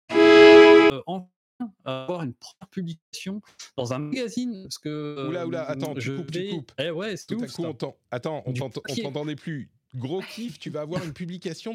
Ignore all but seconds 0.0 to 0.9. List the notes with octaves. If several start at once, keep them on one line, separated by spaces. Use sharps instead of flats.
E4 G#4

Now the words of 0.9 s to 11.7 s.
enfin avoir une première publication dans un magazine parce que oula oula attends tu coupes tu coupes eh ouais c'est tout à coup on attends on t'entendait plus gros kiff tu vas avoir une publication